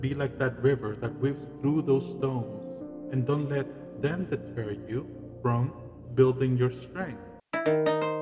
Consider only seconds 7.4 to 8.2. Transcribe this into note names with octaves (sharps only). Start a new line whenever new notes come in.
E4
D#3
D#4
C5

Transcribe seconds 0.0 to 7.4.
Be like that river that weaves through those stones, and don't let them deter you from building your strength